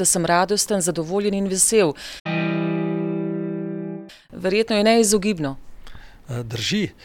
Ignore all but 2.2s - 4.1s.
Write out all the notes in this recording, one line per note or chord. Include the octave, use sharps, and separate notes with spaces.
E3 G3 G4 D#5